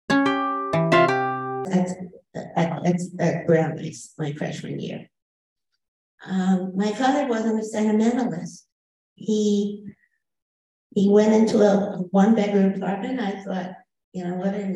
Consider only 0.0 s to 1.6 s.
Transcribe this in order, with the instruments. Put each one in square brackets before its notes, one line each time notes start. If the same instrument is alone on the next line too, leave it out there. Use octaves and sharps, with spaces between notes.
[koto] C#4 C#5
[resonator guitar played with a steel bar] G4
[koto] E3
[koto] C3 F5 [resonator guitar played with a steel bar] F4 E5
[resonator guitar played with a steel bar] G4